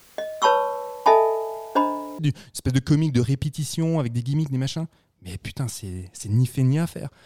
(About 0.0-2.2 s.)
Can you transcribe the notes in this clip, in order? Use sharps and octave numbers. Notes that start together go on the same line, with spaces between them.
D#5
B4 C#5 A5 B5 C#6 E6
A4 D#5 E5 G#5 A5 B5
D4 C5 D#5 A#5 B5